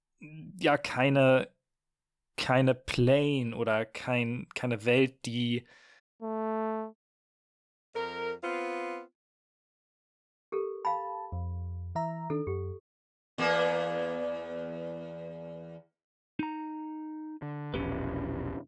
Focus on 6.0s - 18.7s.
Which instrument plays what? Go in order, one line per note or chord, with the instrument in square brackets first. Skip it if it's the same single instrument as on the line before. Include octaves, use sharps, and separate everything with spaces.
[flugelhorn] A3
[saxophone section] F2 A#4
B3 C4 F4
[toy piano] G4 A4 A#4
[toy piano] F5 B5 [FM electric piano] A5
[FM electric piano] F2
E3 E5 A#5
[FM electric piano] D#3 D4 [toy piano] A4
[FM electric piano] F#2 [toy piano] G4
[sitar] E2 A#3 B3
[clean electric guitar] D#4 A#5
[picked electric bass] D3
[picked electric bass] E1 A#1 [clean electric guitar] C#4 G4 B4